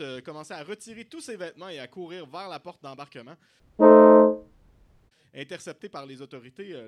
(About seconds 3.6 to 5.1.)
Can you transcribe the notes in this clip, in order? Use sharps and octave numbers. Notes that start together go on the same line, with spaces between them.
A3 D#4 A4 C5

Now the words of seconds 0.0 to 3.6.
euh, commencé à retirer tous ses vêtements et à courir vers la porte d'embarquement.